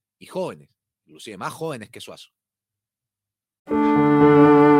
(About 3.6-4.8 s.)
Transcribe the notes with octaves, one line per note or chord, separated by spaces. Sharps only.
A3 D4
D3
D3
D3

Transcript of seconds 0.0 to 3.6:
y jóvenes, inclusive más jóvenes que Suazo.